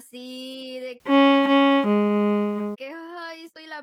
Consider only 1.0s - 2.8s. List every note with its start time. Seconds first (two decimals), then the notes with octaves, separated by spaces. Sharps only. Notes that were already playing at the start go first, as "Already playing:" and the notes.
1.08 C#4
1.48 C#4
1.87 G#3